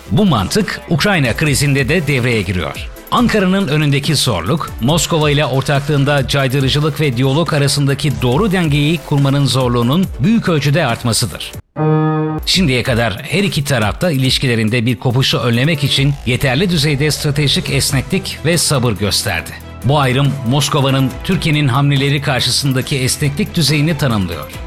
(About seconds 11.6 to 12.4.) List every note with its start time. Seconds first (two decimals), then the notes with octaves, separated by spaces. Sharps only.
11.77 D#3